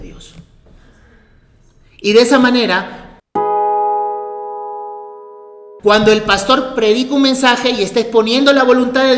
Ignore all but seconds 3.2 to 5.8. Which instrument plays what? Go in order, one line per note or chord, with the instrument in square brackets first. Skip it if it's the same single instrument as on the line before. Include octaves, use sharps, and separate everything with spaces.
[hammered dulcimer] G#4 B4 D#5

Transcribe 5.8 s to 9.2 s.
cuando el pastor predica un mensaje y está exponiendo la voluntad de